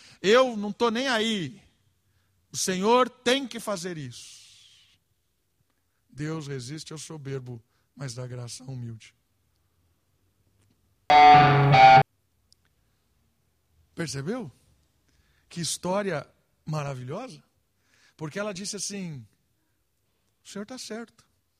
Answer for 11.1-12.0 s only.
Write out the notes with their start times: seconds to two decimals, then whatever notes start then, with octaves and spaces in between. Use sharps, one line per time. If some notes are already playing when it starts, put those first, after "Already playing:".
Already playing: D5 F#5
11.34 C#3
11.73 C#3 E5 G5